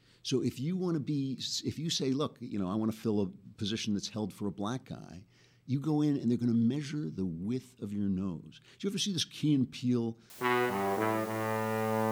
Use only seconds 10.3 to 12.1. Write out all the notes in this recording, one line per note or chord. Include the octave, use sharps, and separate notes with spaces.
B2
G2
A2
A2